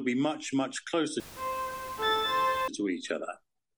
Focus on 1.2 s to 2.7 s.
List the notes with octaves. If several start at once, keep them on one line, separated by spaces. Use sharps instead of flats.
C5
A4 A6
C5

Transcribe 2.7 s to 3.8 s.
to each other.